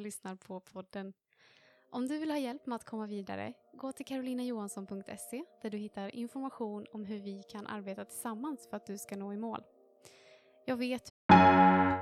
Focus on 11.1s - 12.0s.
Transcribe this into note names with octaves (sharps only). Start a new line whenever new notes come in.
F#2 G#5